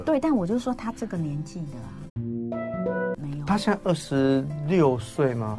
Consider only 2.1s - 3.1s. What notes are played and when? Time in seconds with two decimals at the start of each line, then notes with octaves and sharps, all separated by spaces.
2.16 A#2
2.52 E5
2.74 F#3
2.86 B4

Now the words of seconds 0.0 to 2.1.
对，但我就说他这个年纪的啊。